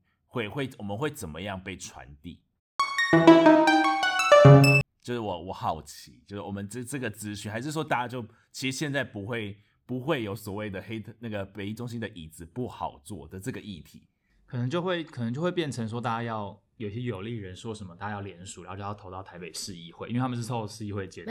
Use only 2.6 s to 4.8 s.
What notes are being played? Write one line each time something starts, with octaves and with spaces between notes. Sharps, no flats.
C#6
A#6
E3
E4
D#4
G5
C#6
F#5
E6
D5
C#3
E7